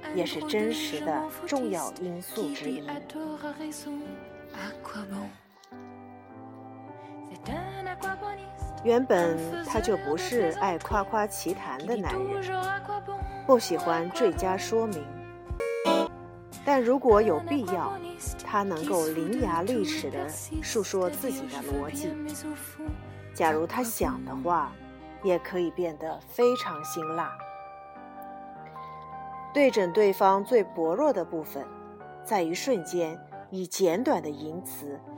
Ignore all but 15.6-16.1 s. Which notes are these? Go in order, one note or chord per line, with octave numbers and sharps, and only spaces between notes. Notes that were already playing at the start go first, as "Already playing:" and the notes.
Already playing: A#4 C#5
G3 A#3 C#4 E4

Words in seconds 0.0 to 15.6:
也是真实的重要因素之一。原本他就不是爱夸夸其谈的男人，不喜欢赘加说明。